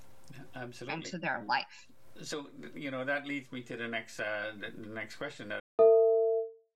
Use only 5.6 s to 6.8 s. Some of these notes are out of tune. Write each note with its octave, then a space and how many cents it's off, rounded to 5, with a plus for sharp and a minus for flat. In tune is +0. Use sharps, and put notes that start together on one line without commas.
A4 +45 E5 +15